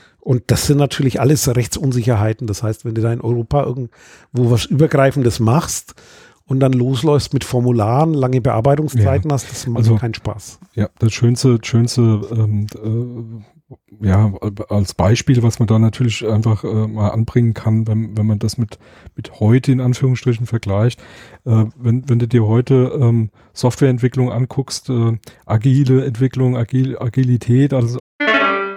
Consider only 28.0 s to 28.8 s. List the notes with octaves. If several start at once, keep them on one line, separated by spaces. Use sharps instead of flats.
D4
A3
C#4
G3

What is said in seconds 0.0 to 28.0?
Und das sind natürlich alles Rechtsunsicherheiten. Das heißt, wenn du da in Europa irgendwo was Übergreifendes machst und dann losläufst mit Formularen, lange Bearbeitungszeiten ja. hast, das macht also, keinen Spaß. Ja, das schönste, schönste ähm, äh, ja, als Beispiel, was man da natürlich einfach äh, mal anbringen kann, wenn, wenn man das mit, mit heute in Anführungsstrichen vergleicht. Äh, wenn, wenn du dir heute ähm, Softwareentwicklung anguckst, äh, agile Entwicklung, Agil, Agilität, also,